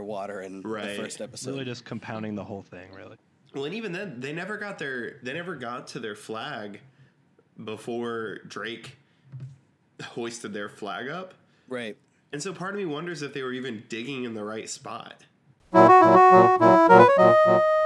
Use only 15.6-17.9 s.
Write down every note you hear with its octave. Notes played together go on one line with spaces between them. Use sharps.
A#2 F#3 E4
F#4
A#2 F#3 E4
F#4
A#2 F#3
A#2 F#3 E4
A#2 F#3 A#4
B4
C#5
A#2 F#3 D#5
A#2 F#3